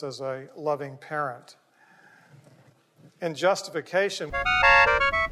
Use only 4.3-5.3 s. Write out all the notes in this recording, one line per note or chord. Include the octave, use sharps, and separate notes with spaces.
C#5 F5
F#5 D#6 F6
C#5 F5 A5 A#5
A#4 C5 D5
C#5 C#6 F6
E5 C#6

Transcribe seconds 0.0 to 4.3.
as a loving parent. In justification,